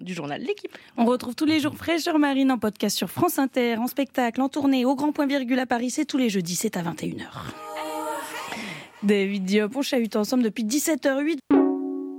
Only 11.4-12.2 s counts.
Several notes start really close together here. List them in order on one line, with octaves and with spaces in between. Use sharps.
C#4 F#4 D#4